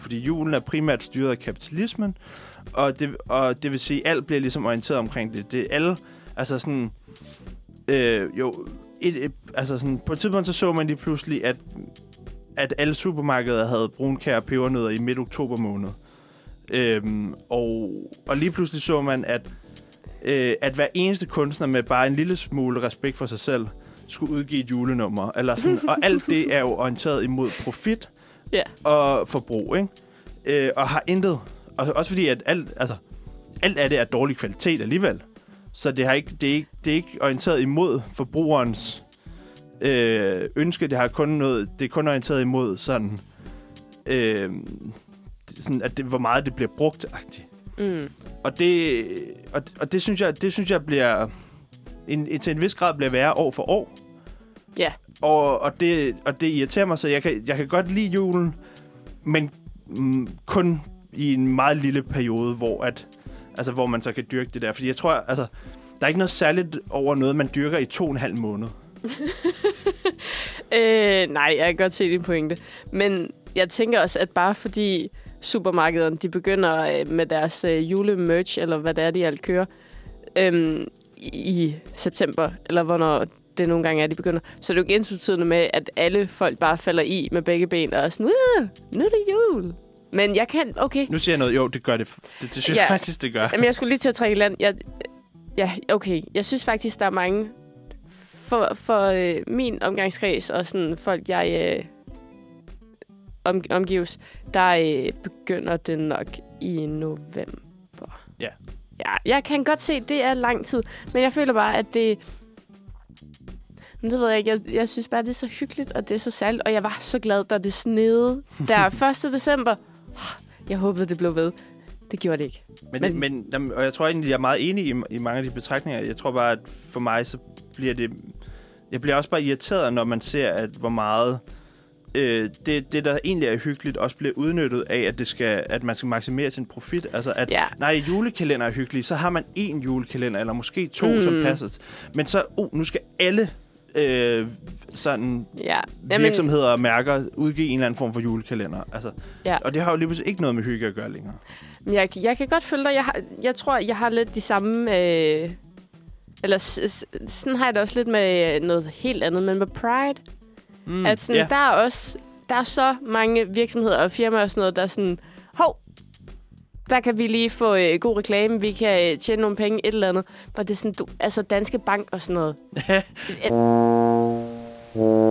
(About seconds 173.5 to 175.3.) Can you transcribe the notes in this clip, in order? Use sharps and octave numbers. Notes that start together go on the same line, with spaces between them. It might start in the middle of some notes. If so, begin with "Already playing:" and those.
Already playing: A#2
A2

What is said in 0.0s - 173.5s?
Fordi julen er primært styret af kapitalismen, og det, og det vil sige, at alt bliver ligesom orienteret omkring det. Det er alle... Altså sådan... Øh, jo, et, et, altså sådan, på et tidspunkt så så man lige pludselig, at, at alle supermarkeder havde brunkær og pebernødder i midt oktober måned. Øhm, og, og lige pludselig så man, at, øh, at hver eneste kunstner med bare en lille smule respekt for sig selv skulle udgive et julenummer. Eller sådan, og alt det er jo orienteret imod profit Ja. og forbrug, ikke? Øh, og har intet... Og også fordi, at alt, altså, alt af det er dårlig kvalitet alligevel. Så det, har ikke, det, er ikke, det er ikke orienteret imod forbrugerens øh, ønske. Det, har kun noget, det er kun orienteret imod sådan, øh, sådan at det, hvor meget det bliver brugt. -agtigt. Mm. Og det, og, og det, synes jeg, det synes jeg bliver... En, til en vis grad bliver værre år for år. Ja. Og, og, det, og det irriterer mig, så jeg kan, jeg kan godt lide julen, men mm, kun i en meget lille periode, hvor, at, altså, hvor man så kan dyrke det der. Fordi jeg tror, altså, der er ikke noget særligt over noget, man dyrker i to og en halv måned. Øh, nej, jeg kan godt se din pointe. Men jeg tænker også, at bare fordi supermarkederne de begynder øh, med deres øh, julemerch, eller hvad det er, de alt kører, øhm, i, september, eller hvornår det nogle gange er, de begynder, så er det jo ikke ensbetydende med, at alle folk bare falder i med begge ben og er sådan, nu er det jul. Men jeg kan, okay, Nu siger jeg noget, jo, det gør det. Det, det synes Ja. jeg faktisk, det gør. Jamen, jeg skulle lige til at trække i land. Jeg, ja, okay. Jeg synes faktisk, der er mange for, for øh, min omgangskreds og sådan folk, jeg øh, om, omgives, der øh, begynder det nok i november. Ja. Ja, jeg kan godt se, det er lang tid. Men jeg føler bare, at det... Men det ved jeg ikke. Jeg, jeg synes bare, det er så hyggeligt, og det er så særligt. Og jeg var så glad, da det snede der 1. december. Jeg håbede, det blev ved. Det gjorde det ikke. Men, Men- men, men jamen, og jeg tror egentlig, jeg er meget enig i, i mange af de betragtninger. Jeg tror bare, at for mig, så bliver det... Jeg bliver også bare irriteret, når man ser, at hvor meget... Øh, det, det, der egentlig er hyggeligt, også bliver udnyttet af, at, det skal, at man skal maksimere sin profit. Altså, at Ja. nej, julekalender er hyggelig, så har man én julekalender, eller måske to, mm. som passer. Men så, uh, nu skal alle øh, sådan Ja. Jamen, virksomheder og mærker udgive en eller anden form for julekalender. Altså, Ja. Og det har jo lige pludselig ikke noget med hygge at gøre længere. Men Jeg, jeg kan godt følge dig. Jeg, har, jeg tror, jeg har lidt de samme... Øh, eller sådan har jeg det også lidt med øh, noget helt andet, men med Pride. Mm, at sådan, ja. der er også der er så mange virksomheder og firmaer og sådan noget, der er sådan, hov, der kan vi lige få øh, god reklame, vi kan øh, tjene nogle penge, et eller andet. Hvor det er sådan, du, altså Danske Bank og sådan noget. Way.